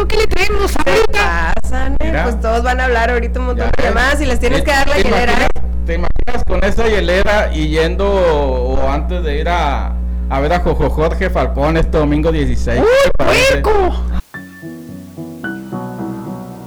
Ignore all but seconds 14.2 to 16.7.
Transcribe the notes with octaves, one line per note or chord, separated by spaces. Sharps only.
F#2 A6
E3 B3
F#2
E3 B3
C2 F#6
B2 F#3
C2
B2 F#3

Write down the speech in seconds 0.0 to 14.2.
lo que le traemos ¿Qué ahorita. pasa, ne? Mira. Pues todos van a hablar ahorita un montón Ya de llamadas y les tienes ¿Te- que dar la hielera. ¿Te imaginas con esa hielera y yendo o antes de ir a, a ver a Jojo Jorge Falcón este domingo 16? ¿qué te parece? ¡Puerco!